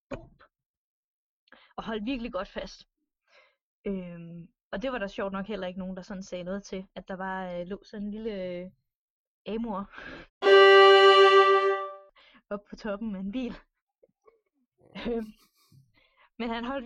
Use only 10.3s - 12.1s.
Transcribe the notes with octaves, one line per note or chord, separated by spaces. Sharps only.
G4 D5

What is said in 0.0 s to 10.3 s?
bump, og holdt virkelig godt fast. Øhm, og det var der sjovt nok heller ikke nogen, der sådan sagde noget til, at der var øh, lå sådan en lille øh, amor